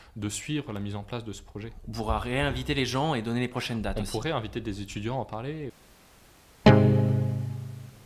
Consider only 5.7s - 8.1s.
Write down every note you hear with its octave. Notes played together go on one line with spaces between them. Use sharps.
G#2 C3 G#3